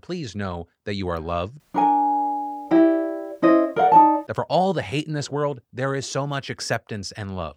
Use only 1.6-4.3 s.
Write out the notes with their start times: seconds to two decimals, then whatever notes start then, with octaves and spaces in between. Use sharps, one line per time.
1.74 D4 A#4 G#5
2.71 E4 G4 D5
3.42 C#4 E4 C5 D#5
3.76 A#4 D5 F5 F#5
3.92 D#4 D5 A5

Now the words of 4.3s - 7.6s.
That for all the hate in this world, there is so much acceptance and love.